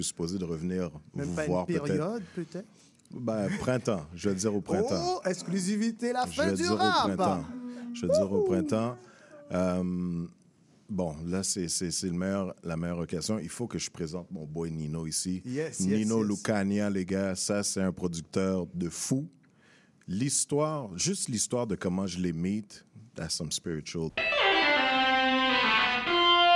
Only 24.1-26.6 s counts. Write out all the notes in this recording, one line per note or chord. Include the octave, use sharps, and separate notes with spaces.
E5
D5
G4
E4
D4
C4
B3
A3
B3
F4